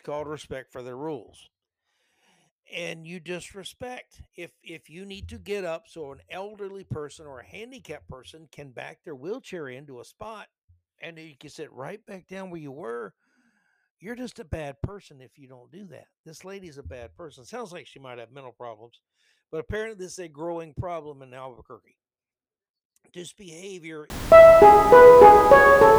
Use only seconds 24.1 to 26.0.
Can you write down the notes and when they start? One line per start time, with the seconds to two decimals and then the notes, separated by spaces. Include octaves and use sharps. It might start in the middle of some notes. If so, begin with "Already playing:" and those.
24.32 E5
24.62 G#4
24.92 B4
25.22 G#4
25.51 C#5
25.81 A4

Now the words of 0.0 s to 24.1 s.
called respect for the rules. And you disrespect if if you need to get up so an elderly person or a handicapped person can back their wheelchair into a spot and you can sit right back down where you were you're just a bad person if you don't do that. This lady's a bad person. Sounds like she might have mental problems, but apparently this is a growing problem in Albuquerque. Disbehavior